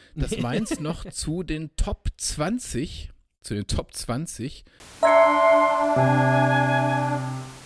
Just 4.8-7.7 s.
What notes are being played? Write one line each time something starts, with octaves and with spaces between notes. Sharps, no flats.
D4 E5 A#5 C6 G#6 C#7
C3 G#5